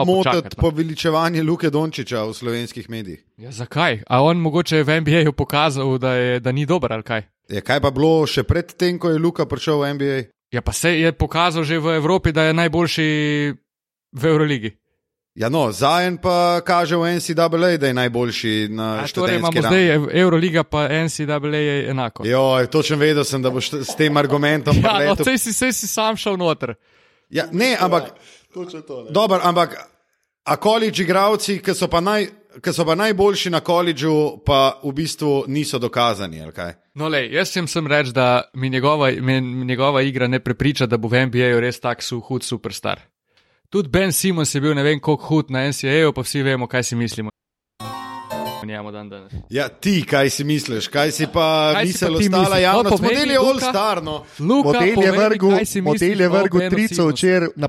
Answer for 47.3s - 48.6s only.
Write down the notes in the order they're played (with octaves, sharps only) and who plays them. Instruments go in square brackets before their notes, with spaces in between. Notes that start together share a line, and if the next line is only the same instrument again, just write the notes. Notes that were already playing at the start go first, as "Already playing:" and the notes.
[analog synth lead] A2 [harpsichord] C4 F#4
[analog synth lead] A#5
[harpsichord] D2 D#4 C5 [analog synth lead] A5
[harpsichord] C5 G5 B5